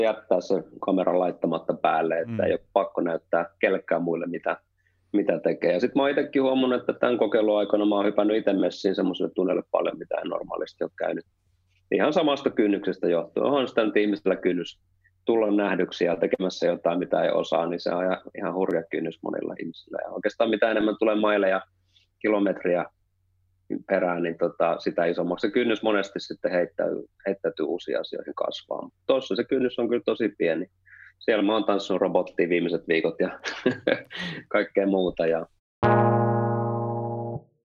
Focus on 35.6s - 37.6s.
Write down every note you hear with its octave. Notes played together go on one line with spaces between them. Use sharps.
A#2 G#3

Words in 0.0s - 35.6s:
jättää se kameran laittamatta päälle, että mm. ei ole pakko näyttää kellekään muille, mitä, mitä tekee. Ja sitten mä oon itsekin huomannut, että tämän kokeilun aikana mä oon hypännyt itse messiin semmoiselle tunnelle paljon, mitä en normaalisti ole käynyt. Ihan samasta kynnyksestä johtuen. Onhan sitä nyt ihmisellä kynnys tulla nähdyksi ja tekemässä jotain, mitä ei osaa, niin se on ihan hurja kynnys monilla ihmisillä. Ja oikeastaan mitä enemmän tulee maille ja kilometriä perään, niin tota, sitä isommaksi se kynnys monesti sitten heittäytyy, heittäytyy uusiin asioihin kasvaa. Tuossa se kynnys on kyllä tosi pieni. Siellä mä oon tanssinut robottia viimeiset viikot ja kaikkea muuta. Ja